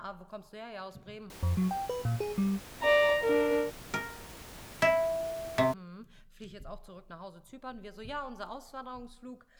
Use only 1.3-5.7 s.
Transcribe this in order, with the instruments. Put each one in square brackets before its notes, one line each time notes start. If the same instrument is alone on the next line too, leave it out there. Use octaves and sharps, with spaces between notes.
[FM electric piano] F2
F#3
G5
B4
A#2
G#4
G3
[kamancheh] D5 A#5
D4 A#4
[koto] A#4
E4
C3